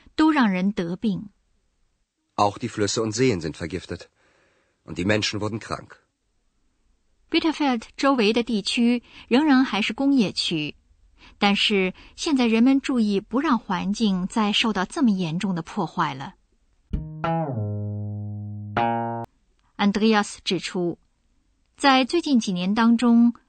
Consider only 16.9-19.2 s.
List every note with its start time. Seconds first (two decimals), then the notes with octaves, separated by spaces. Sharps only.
16.93 D#3
17.24 E3
17.54 G#2
18.77 A#2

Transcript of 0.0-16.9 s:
都让人得病。Auch die Flüsse und Seen sind vergiftet, und die Menschen wurden krank. Bitterfeld 周围的地区仍然还是工业区，但是现在人们注意不让环境再受到这么严重的破坏了。